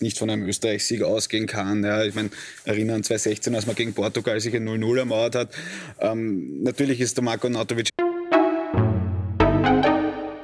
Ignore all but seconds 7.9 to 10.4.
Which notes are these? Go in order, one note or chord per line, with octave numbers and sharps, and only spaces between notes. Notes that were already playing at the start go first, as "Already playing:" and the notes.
F4
D#4 E4 F#4 E5 G#5
F#2 A2
G1 D#4 E4 A4 E5
C4 G#4 F#5 G5
D#4 A4 D5 G5